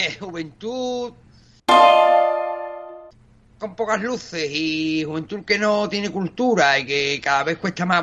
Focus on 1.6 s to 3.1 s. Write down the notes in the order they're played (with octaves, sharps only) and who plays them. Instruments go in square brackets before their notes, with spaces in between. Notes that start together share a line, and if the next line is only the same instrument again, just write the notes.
[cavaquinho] F4 D#5 [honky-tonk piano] D5 F5 A5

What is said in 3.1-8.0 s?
con pocas luces y juventud que no tiene cultura y que cada vez cuesta más,